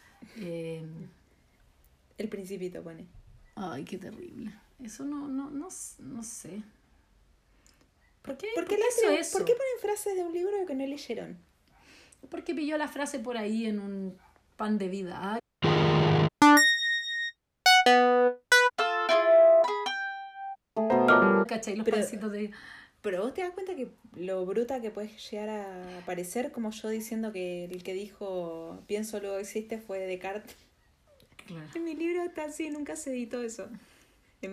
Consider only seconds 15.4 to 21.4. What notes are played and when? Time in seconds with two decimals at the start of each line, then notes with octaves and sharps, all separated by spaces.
15.64 D#3 F4 G4 G#4 A#4
16.42 D4
16.57 A#6
17.66 F#5
17.86 B3
18.52 B4
18.78 F4 A4 E6
19.09 E4 F4 G4 G#4
19.64 G#4 B5
19.86 G5
20.76 A3 G#4
20.90 B2 B3 C5 A#5
21.08 F3 A#4 C#5 D#5 F#5 A#5 D6 F6
21.22 G3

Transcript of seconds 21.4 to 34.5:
¿cachai? Los Pero- pancitos de... Pero vos te das cuenta que lo bruta que puedes llegar a parecer, como yo diciendo que el que dijo pienso luego existe fue Descartes. Claro. En mi libro está así, nunca se editó eso. En